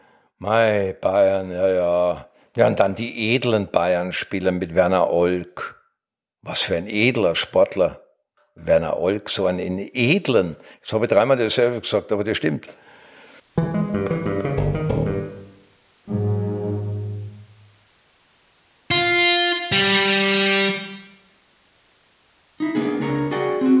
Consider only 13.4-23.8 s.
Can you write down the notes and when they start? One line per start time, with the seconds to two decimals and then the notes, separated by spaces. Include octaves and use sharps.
13.58 E3
13.74 G#3
13.94 G2
14.10 E3
14.26 G2
14.45 C#3
14.57 G1
14.74 D#3
14.89 D#1
15.06 G2
16.06 G#2 F#3
18.91 F4
19.72 G3
22.60 D#4 E4
22.75 A#3 B3 D4 G#4
23.00 C#2 D4 A#4 C#5 A#5
23.31 F#4 G#4 D5 F#5 G5
23.61 C4 F#4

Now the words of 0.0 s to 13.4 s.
Mei, Bayern, ja, ja. Ja, und dann die edlen Bayern-Spieler mit Werner Olk. Was für ein edler Sportler. Werner Olk, so einen edlen, das habe ich dreimal dasselbe gesagt, aber das stimmt.